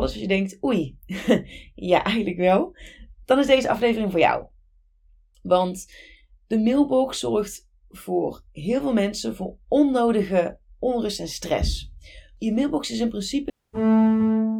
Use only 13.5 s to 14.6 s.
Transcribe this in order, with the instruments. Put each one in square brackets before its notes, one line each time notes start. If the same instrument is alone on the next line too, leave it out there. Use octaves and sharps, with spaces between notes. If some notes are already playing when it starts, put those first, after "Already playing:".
[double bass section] A3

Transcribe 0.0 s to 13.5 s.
is, als je denkt, oei, ja eigenlijk wel, dan is deze aflevering voor jou. Want de mailbox zorgt voor heel veel mensen voor onnodige onrust en stress. Je mailbox is in principe